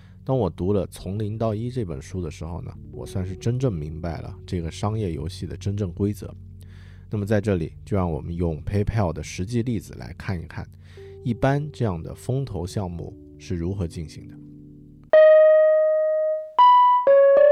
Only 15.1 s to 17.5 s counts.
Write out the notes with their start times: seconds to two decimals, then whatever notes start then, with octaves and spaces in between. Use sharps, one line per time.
15.13 D#5
16.59 B5
17.07 C#5
17.37 D5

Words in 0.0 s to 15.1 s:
当我读了《从零到一》这本书的时候呢，我算是真正明白了这个商业游戏的真正规则。那么在这里，就让我们用 PayPal 的实际例子来看一看，一般这样的风投项目是如何进行的。